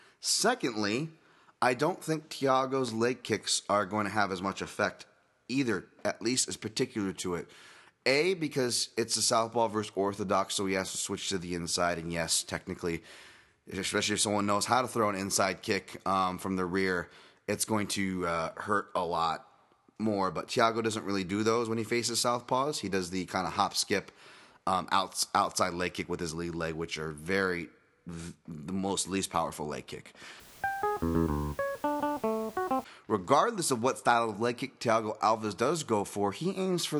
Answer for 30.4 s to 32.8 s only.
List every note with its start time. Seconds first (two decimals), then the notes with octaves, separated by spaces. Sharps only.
30.64 G5
30.83 G#4
31.02 E2
31.15 E2
31.28 D2
31.59 C#5
31.84 D4
32.03 D4
32.24 A3
32.57 F#4
32.71 C4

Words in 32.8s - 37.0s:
regardless of what style of leg kick Thiago Alves does go for, he aims for